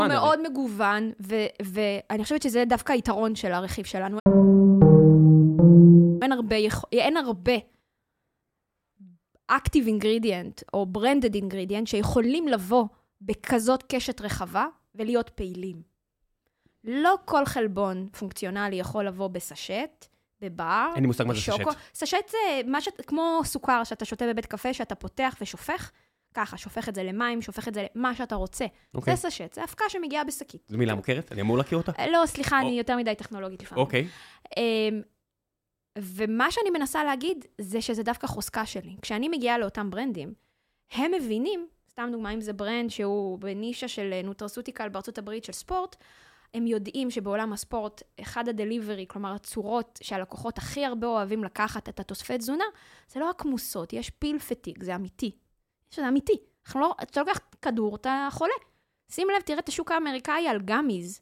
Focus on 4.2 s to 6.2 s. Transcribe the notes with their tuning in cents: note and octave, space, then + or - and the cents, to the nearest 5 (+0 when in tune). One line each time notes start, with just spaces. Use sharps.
G3 -10
D#3 +10
F3 -35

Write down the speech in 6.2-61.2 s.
אין הרבה, אין הרבה active ingredient או branded ingredient שיכולים לבוא בכזאת קשת רחבה ולהיות פעילים. לא כל חלבון פונקציונלי יכול לבוא בסשט, בבר, אין לי מושג מה זה בשוקו. סשט. סשט זה מה ש... כמו סוכר שאתה שותה בבית קפה, שאתה פותח ושופך, ככה, שופך את זה למים, שופך את זה למה שאתה רוצה. אוקיי. זה sachet, זה אבקה שמגיעה בשקית. זו מילה מוכרת? אני אמור להכיר אותה? אה, לא, סליחה, או- אני יותר מדי טכנולוגית לפעמים. אוקיי. אמ, ומה שאני מנסה להגיד, זה שזה דווקא חוזקה שלי. כשאני מגיעה לאותם ברנדים, הם מבינים, סתם דוגמה, אם זה ברנד שהוא בנישה של nutraceutical בארצות הברית של ספורט, הם יודעים שבעולם הספורט, אחד ה delivery, כלומר הצורות שהלקוחות הכי הרבה אוהבים לקחת את התוספי תזונה, זה לא רק מוסות, יש פיל פטיג, זה אמיתי. זה אמיתי. לא, אתה לוקח כדור, אתה חולה. שים לב, תראה את השוק האמריקאי על גמיז.